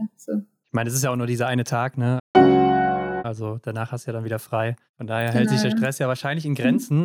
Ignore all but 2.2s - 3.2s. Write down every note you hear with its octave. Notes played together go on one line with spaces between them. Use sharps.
C#2 C#3 F#3 C#4 F#4 F#5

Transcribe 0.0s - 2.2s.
Ja, so. Ich meine, es ist ja auch nur dieser eine Tag, ne?